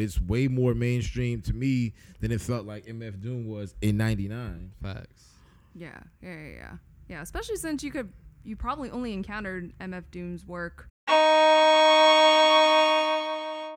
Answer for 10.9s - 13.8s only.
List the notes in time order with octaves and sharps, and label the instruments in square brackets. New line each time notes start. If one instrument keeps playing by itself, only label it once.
[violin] D#4 C#6